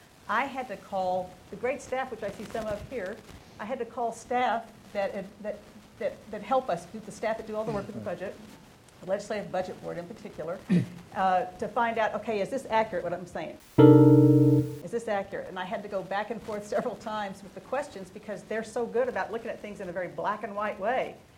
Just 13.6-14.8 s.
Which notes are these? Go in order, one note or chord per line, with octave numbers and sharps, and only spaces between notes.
C3 D4 D#4 A4 A#4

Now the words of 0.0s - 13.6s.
I had to call the great staff, which I see some of here, I had to call staff that, that, that, that help us, the staff that do all the work with the mm-hmm. budget, the Legislative Budget Board in particular, uh, to find out, okay, is this accurate, what I'm saying?